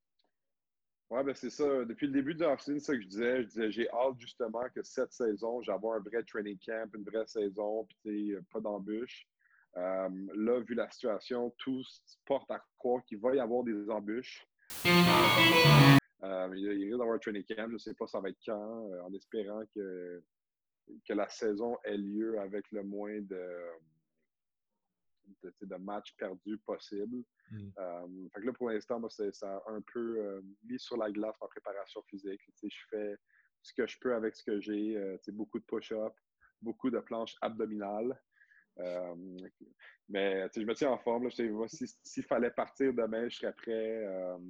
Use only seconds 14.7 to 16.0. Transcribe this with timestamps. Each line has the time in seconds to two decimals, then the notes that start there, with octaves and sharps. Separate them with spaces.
14.85 F3
15.06 B1
15.24 C#5
15.38 E4
15.52 B4
15.65 D2
15.78 C#3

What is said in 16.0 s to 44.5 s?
Euh, il risque d'avoir un training camp. Je ne sais pas ça va être quand, euh, en espérant que, que la saison ait lieu avec le moins de, de, matchs perdus possible. Mm. Euh, fait que là, pour l'instant, moi, ça a un peu euh, mis sur la glace en préparation physique. je fais ce que je peux avec ce que j'ai. Beaucoup de push-up, beaucoup de planches abdominales. Mais je me tiens en forme. S'il fallait partir demain, je serais prêt.